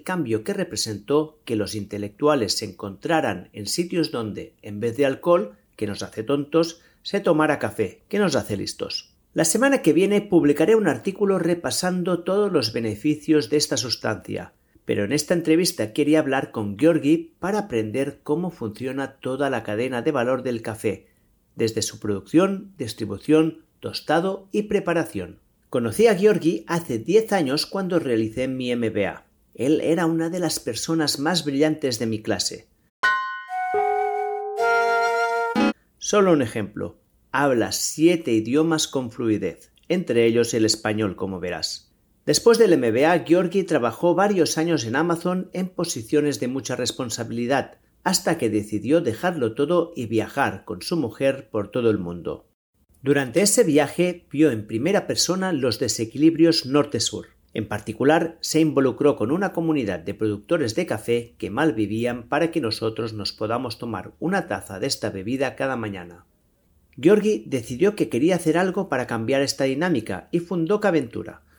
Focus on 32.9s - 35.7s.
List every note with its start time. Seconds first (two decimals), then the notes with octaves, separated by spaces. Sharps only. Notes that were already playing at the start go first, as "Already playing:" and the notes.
33.03 C6 F#6 A#6
33.49 F#5
33.74 G#4 G5
34.58 A#4 F5
35.56 A3 B3 C#4 D#4 G4 G#5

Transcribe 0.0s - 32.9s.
cambio que representó que los intelectuales se encontraran en sitios donde, en vez de alcohol, que nos hace tontos, se tomara café, que nos hace listos. La semana que viene publicaré un artículo repasando todos los beneficios de esta sustancia, pero en esta entrevista quería hablar con Georgi para aprender cómo funciona toda la cadena de valor del café, desde su producción, distribución, tostado y preparación. Conocí a Georgi hace 10 años cuando realicé mi MBA. Él era una de las personas más brillantes de mi clase.